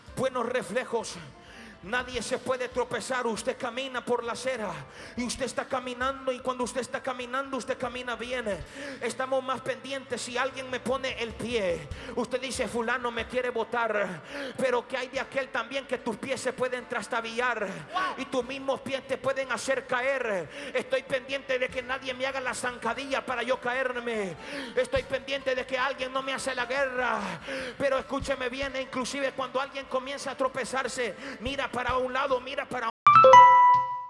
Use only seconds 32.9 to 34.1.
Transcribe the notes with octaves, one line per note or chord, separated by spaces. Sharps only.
D6
E6
C5
B5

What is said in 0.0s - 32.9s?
buenos reflejos, Nadie se puede tropezar. Usted camina por la acera y usted está caminando y cuando usted está caminando usted camina bien. Estamos más pendientes si alguien me pone el pie. Usted dice fulano me quiere botar, pero que hay de aquel también que tus pies se pueden trastabillar y tus mismos pies te pueden hacer caer. Estoy pendiente de que nadie me haga la zancadilla para yo caerme. Estoy pendiente de que alguien no me hace la guerra. Pero escúcheme bien, inclusive cuando alguien comienza a tropezarse, mira para un lado, mira para